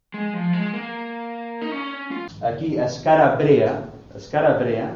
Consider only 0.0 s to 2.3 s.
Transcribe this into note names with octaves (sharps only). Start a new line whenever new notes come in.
G#3
F3
G#3
A#3
D#4
C#4
F4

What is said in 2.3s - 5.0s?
aquí a Escarabrea, Escarabrea